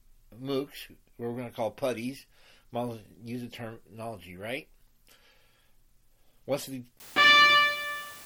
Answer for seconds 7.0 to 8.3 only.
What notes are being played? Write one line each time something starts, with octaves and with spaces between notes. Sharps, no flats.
D5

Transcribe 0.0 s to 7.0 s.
mooks, we're going to call putties, use the terminology, right? Once the